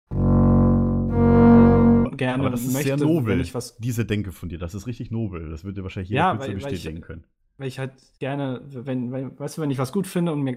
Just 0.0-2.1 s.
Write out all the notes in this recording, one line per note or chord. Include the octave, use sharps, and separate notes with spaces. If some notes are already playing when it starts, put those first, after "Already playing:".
F#1
F#1 A#3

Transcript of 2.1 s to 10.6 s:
Aber- gerne aber das ist möchte, sehr nobel, wenn ich was, diese Denke von dir. Das ist richtig nobel. Das wird dir wahrscheinlich jeder Ja, weil- weil ich- bestätigen können. weil ich halt gerne, wenn, wenn, weißt du, wenn ich was gut finde und mir